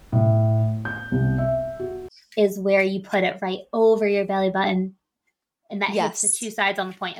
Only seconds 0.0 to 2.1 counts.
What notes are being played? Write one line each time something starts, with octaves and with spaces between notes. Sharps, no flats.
A2
G6
C2
E5
F#4